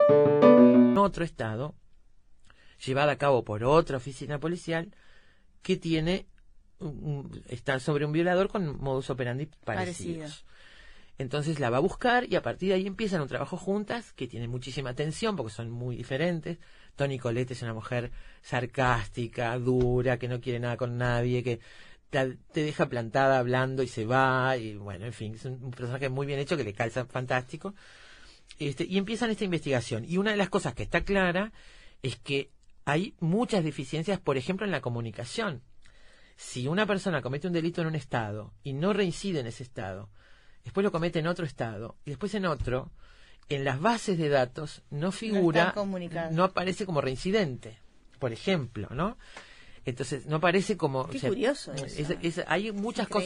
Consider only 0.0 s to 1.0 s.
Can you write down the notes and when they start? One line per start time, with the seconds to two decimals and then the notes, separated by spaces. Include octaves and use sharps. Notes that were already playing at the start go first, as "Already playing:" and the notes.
Already playing: D5
0.09 D3
0.25 D3
0.42 B3 D5
0.57 B2
0.74 B2